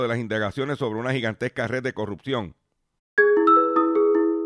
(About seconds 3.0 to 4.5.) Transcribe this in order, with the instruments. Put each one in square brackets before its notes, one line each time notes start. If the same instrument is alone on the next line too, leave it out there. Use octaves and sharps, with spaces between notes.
[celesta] G#4 G#6
E4
E6
B4
E4 D#6
G#4
E4